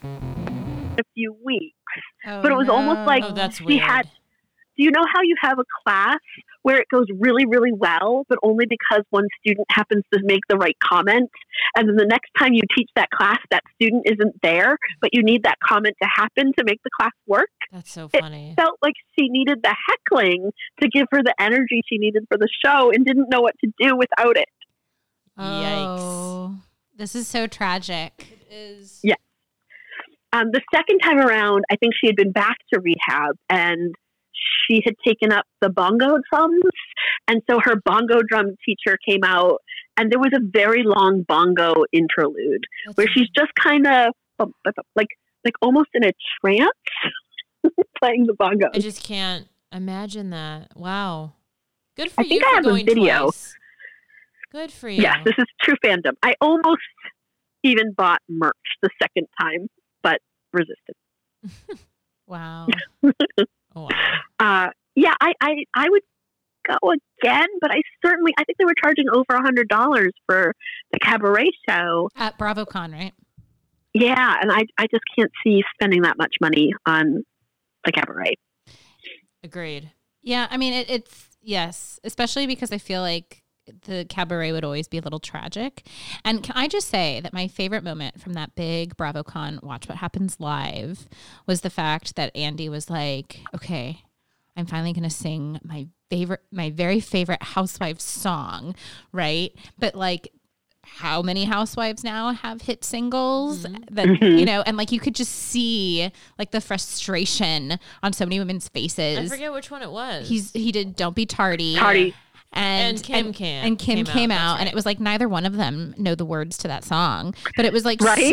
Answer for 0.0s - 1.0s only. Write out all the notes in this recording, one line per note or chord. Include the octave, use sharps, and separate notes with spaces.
C#3
F1 C3
D2 A#2 F3
C3 F#3 G3 B3
D1 C3 D4
F2 A#2 C#3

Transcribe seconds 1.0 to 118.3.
a few weeks. Oh, but it was almost oh, like Oh, that's she weird. had you know how you have a class where it goes really, really well, but only because one student happens to make the right comment? And then the next time you teach that class, that student isn't there, but you need that comment to happen to make the class work? That's so It funny. felt like she needed the heckling to give her the energy she needed for the show and didn't know what to do without it. Oh, this is so tragic. Is Yeah. Um, the second time around, I think she had been back to rehab and she had taken up the bongo drums. And so her bongo drum teacher came out, and there was a very long bongo interlude That's where she's just kind of like, like almost in a trance playing the bongo. I just can't imagine that. Wow. Good for I you think for I have a video. twice. Good for you. Yes, this is true fandom. I almost even bought merch the second time, but resisted. Wow. wow. Uh, yeah, I, I I would go again, but I certainly I think they were charging over a hundred dollars for the cabaret show. At BravoCon, right? Yeah, and I I just can't see spending that much money on the cabaret. Agreed. Yeah, I mean, it, it's yes, especially because I feel like the cabaret would always be a little tragic. And can I just say that my favorite moment from that big BravoCon Watch What Happens Live was the fact that Andy was like, okay, I'm finally going to sing my favorite, my very favorite housewife song, right? But like, how many housewives now have hit singles mm-hmm. that you know and like you could just see like the frustration on so many women's faces I forget which one it was. he's he did don't be tardy Tardy. And, And Kim and, came- and Kim came came, out, out, that's and it was like neither one of them know the words to that song. But it was like Right?